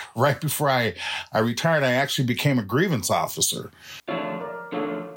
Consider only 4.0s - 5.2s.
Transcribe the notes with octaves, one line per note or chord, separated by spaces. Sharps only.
D3 F3 A3 D4 F4 C#5 E5
A#4 D5
D3 F3 A3 D4 F4 A4 C#5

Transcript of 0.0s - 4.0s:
right before I, I retired. I actually became a grievance officer.